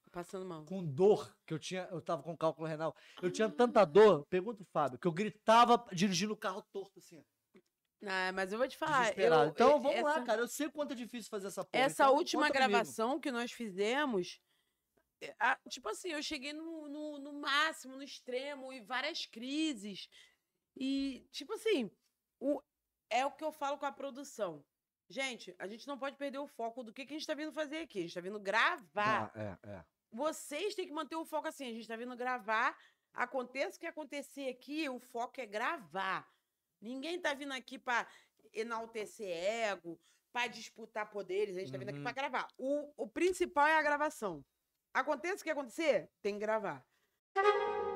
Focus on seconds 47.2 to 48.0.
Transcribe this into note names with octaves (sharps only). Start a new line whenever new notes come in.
G4
G#4 C5
A#4
G#4
G4 A#4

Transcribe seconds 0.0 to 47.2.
Passando mal. com dor, que eu tinha, eu tava com cálculo renal. Eu tinha tanta dor, pergunta o Fábio, que eu gritava dirigindo o carro torto assim, Ah, mas eu vou te falar. desesperado. eu- então vamos lá, essa- cara. Eu sei quanto é difícil fazer essa porra. Essa então última conta comigo. gravação que nós fizemos, a- tipo assim, eu cheguei no, no, no máximo, no extremo, e várias crises. E, tipo assim, o, é o que eu falo com a produção. Gente, a gente não pode perder o foco do que, que a gente tá vindo fazer aqui. A gente tá vindo gravar. Ah, é, é. Vocês têm que manter o foco assim. A gente tá vindo gravar. Aconteça o que acontecer aqui, o foco é gravar. Ninguém tá vindo aqui pra enaltecer ego, pra disputar poderes. A gente tá vindo aqui Uhum. pra gravar. O, o principal é a gravação. Aconteça o que acontecer, tem que gravar.